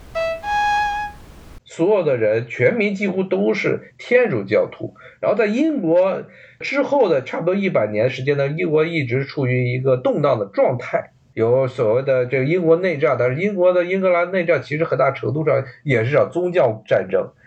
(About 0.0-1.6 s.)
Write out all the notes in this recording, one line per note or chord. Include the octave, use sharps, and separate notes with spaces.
E5
G#5